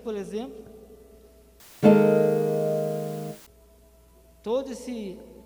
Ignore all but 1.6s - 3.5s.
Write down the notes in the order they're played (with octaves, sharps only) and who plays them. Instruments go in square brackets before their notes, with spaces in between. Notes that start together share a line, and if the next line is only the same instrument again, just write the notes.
[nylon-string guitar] D#3 G#3 A#3 A4 D5 D#5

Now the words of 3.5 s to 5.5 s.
todo esse,